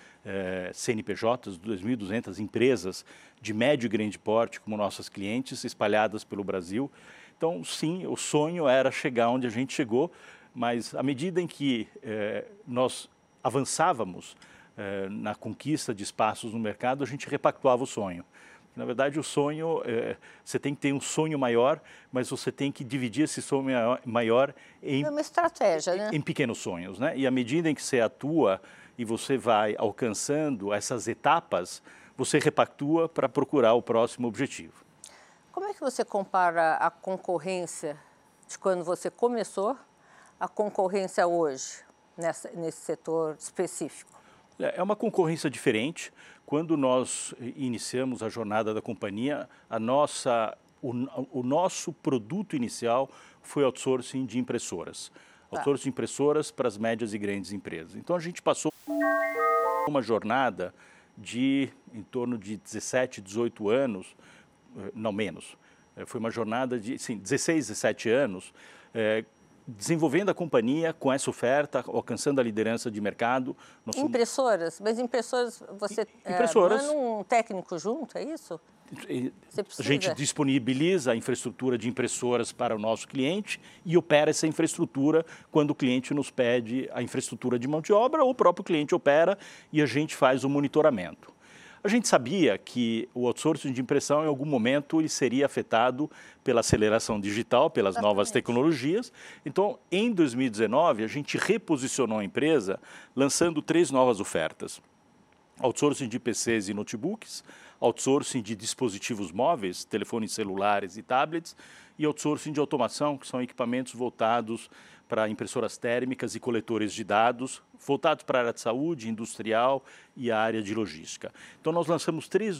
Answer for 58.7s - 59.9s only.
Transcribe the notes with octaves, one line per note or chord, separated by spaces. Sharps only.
D4 E5
E5 G5 C#6 G6 A#6
A#6 C7
A#4 E5 D#6
C5 A5 C6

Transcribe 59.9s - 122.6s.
uma jornada de em torno de 17, 18 anos, eh, não menos. Eh, foi uma jornada de sim, 16, 17 anos, é, desenvolvendo a companhia com essa oferta, alcançando a liderança de mercado. Impressoras? Mas impressoras, você é, impressoras. É, manda um técnico junto, é isso? A gente disponibiliza a infraestrutura de impressoras para o nosso cliente e opera essa infraestrutura quando o cliente nos pede a infraestrutura de mão de obra ou o próprio cliente opera e a gente faz o monitoramento. A gente sabia que o outsourcing de impressão, em algum momento, ele seria afetado pela aceleração digital, pelas Exatamente. novas tecnologias. Então, em 2019, a gente reposicionou a empresa lançando três novas ofertas. Outsourcing de PCs e notebooks, outsourcing de dispositivos móveis, telefones celulares e tablets, e outsourcing de automação, que são equipamentos voltados para impressoras térmicas e coletores de dados, voltados para a área de saúde, industrial e a área de logística. Então, nós lançamos três